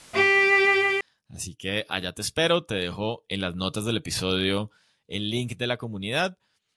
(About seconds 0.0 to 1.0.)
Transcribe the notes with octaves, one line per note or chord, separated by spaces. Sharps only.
G4